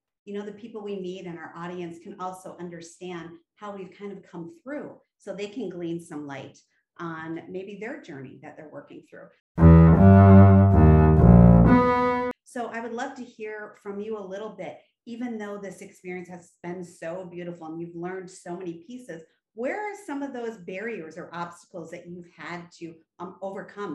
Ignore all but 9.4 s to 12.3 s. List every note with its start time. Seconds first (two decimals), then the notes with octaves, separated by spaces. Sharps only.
9.58 E2
9.96 G2
10.72 D#2
11.18 A#1
11.68 B3